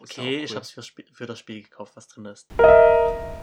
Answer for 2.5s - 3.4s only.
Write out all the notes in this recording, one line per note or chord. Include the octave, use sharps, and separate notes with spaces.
A#4 D#5 E5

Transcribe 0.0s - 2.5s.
ist Okay, cool. ich habe es für, für das Spiel gekauft, was drin ist.